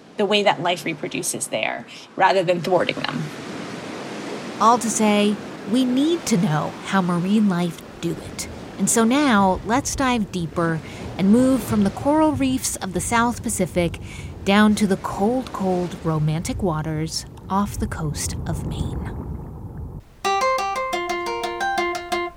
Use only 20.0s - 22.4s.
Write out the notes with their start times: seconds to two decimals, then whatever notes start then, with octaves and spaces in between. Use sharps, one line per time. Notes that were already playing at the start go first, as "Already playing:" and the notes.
20.25 G4
20.41 C5
20.58 G4
20.76 C5
20.93 F4
21.09 F4
21.26 A#4
21.43 F4
21.61 G5
21.78 F4
21.95 F4
22.12 F4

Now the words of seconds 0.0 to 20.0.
the way that life reproduces there rather than thwarting them. All to say, we need to know how marine life do it. And so now let's dive deeper and move from the coral reefs of the South Pacific down to the cold, cold, romantic waters off the coast of Maine.